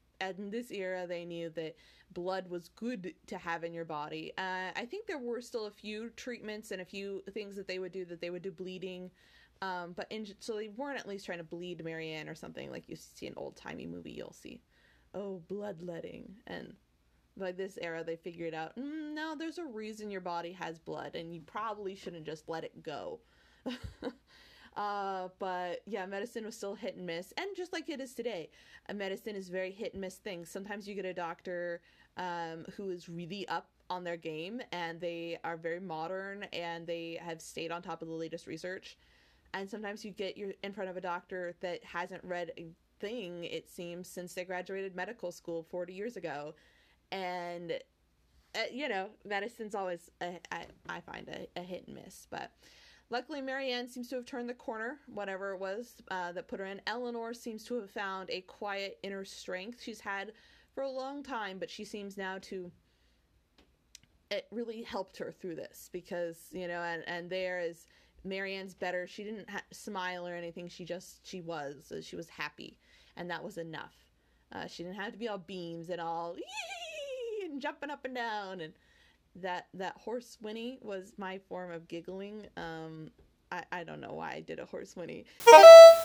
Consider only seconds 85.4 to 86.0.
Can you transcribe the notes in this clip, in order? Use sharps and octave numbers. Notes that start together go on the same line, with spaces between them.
A#4
D#4
G4
E5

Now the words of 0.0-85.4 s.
in this era they knew that blood was good to have in your body. Uh, I think there were still a few treatments and a few things that they would do that they would do bleeding. Um, but in, so they weren't at least trying to bleed Marianne or something like you see an old timey movie you'll see oh, bloodletting. And by this era, they figured out mm, no, there's a reason your body has blood, and you probably shouldn't just let it go. uh, but yeah, medicine was still hit and miss, and just like it is today, medicine is very hit and miss thing. Sometimes you get a doctor um, who is really up on their game, and they are very modern, and they have stayed on top of the latest research. And sometimes you get your in front of a doctor that hasn't read a thing, it seems, since they graduated medical school 40 years ago. And, uh, you know, medicine's always, a, I, I find, a, a hit and miss. But luckily, Marianne seems to have turned the corner, whatever it was uh, that put her in. Elinor seems to have found a quiet inner strength she's had for a long time, but she seems now to it really helped her through this because you know and and there is Marianne's better. She didn't ha- smile or anything. She just she was she was happy, and that was enough. Uh, she didn't have to be all beams and all and jumping up and down and that that horse whinny was my form of giggling. Um, I, I don't know why I did a horse whinny.